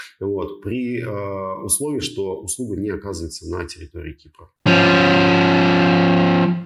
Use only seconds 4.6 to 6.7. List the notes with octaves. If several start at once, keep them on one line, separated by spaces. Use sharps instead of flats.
F3 C#4